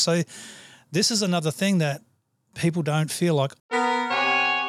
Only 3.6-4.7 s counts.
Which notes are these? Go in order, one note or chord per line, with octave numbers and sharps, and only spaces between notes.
B3 A#4
C3 G4 C#5 F#5 G#5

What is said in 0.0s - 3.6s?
So, this is another thing that people don't feel like.